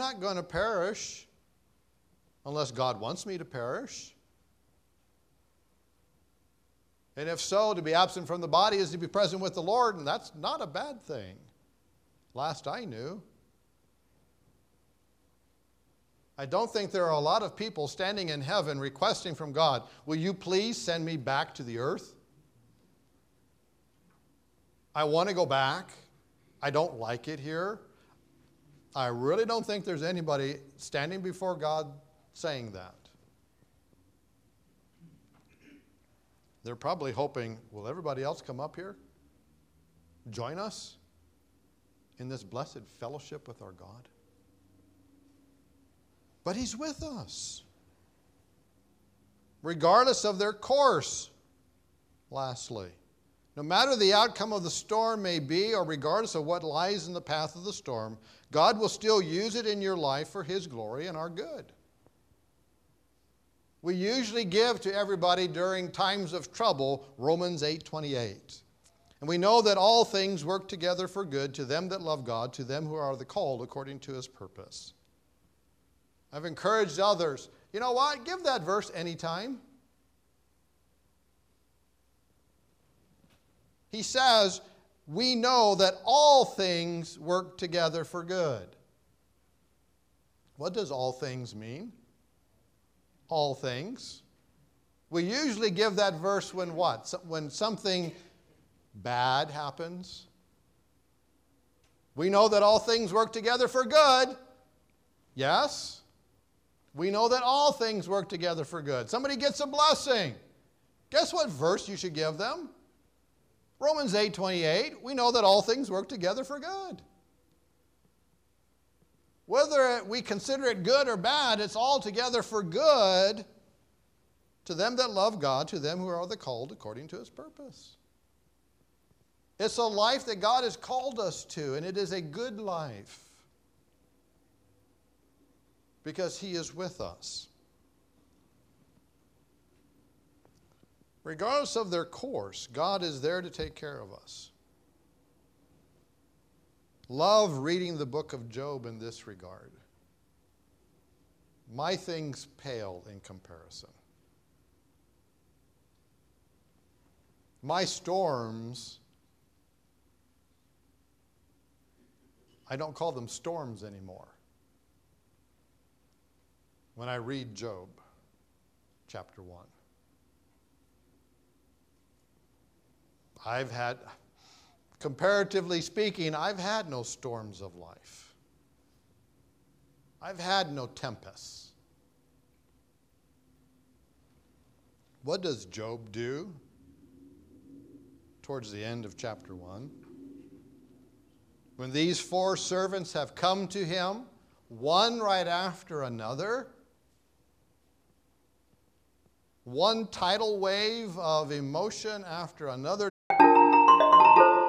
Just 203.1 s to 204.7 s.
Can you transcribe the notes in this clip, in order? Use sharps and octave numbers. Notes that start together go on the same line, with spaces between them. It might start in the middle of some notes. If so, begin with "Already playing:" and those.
G5
D4 F4 A#4 A5
A#5
A#5
C6
D#5
C6
A5
A#5
F4 A4 C5 A5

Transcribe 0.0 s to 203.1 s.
not going to perish unless God wants me to perish. And if so, to be absent from the body is to be present with the Lord, and that's not a bad thing. Last I knew. I don't think there are a lot of people standing in heaven requesting from God, Will you please send me back to the earth? I want to go back. I don't like it here. I really don't think there's anybody standing before God saying that. They're probably hoping, will everybody else come up here? Join us in this blessed fellowship with our God? But He's with us, regardless of their course. Lastly, no matter the outcome of the storm may be, or regardless of what lies in the path of the storm, God will still use it in your life for His glory and our good. We usually give to everybody during times of trouble Romans 8:28. And we know that all things work together for good to them that love God, to them who are the called according to his purpose. I've encouraged others, you know what? Give that verse anytime. He says, we know that all things work together for good. What does all things mean? All things. We usually give that verse when what? When something bad happens. We know that all things work together for good. Yes? We know that all things work together for good. Somebody gets a blessing. Guess what verse you should give them? Romans 8:28, we know that all things work together for good. Whether we consider it good or bad, it's all together for good to them that love God, to them who are the called according to his purpose. It's a life that God has called us to, and it is a good life because he is with us. Regardless of their course, God is there to take care of us. Love reading the book of Job in this regard. My things pale in comparison. My storms, I don't call them storms anymore. When I read Job chapter 1. I've had, comparatively speaking, I've had no storms of life. I've had no tempests. What does Job do towards the end of chapter 1? When these four servants have come to him, one right after another, one tidal wave of emotion after another